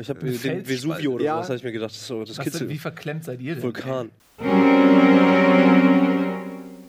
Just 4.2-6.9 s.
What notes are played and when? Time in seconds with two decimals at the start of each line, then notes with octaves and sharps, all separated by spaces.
4.42 F#3 G3 C4 C#4 A#4